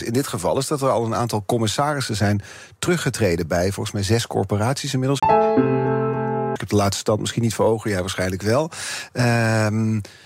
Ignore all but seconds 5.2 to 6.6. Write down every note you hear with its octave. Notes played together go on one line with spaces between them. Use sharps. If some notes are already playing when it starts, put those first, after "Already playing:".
A5
A3 E5 G#5
C3
A3
A3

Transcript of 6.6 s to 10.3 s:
Ik heb de laatste stand misschien niet voor ogen, ja, waarschijnlijk wel. Um,